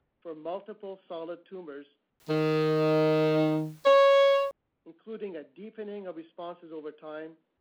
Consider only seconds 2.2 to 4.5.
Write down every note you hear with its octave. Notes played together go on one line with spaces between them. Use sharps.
D#3
C#5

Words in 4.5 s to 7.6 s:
including a deepening of responses over time